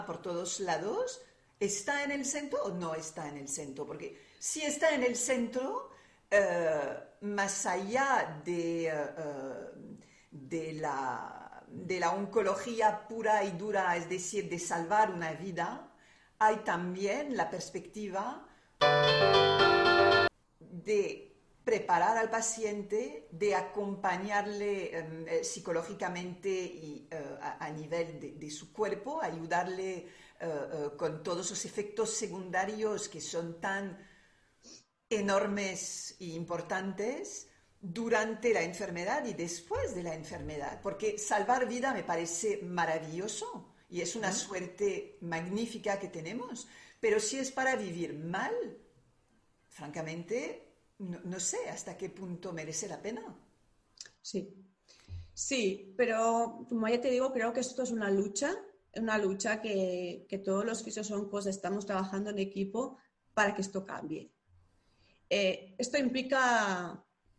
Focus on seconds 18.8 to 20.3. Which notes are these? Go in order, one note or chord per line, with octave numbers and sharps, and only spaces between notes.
D3 B4 D5
B4
A4 C5
G2
G4 B4
G3 F4 A4
F4 A4
G2
F4 A4